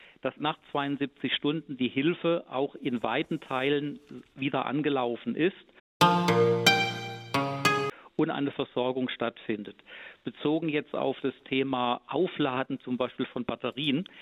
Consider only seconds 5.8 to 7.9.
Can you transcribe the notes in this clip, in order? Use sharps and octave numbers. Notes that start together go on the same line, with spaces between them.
F3
A#2
G5
C#3
G#4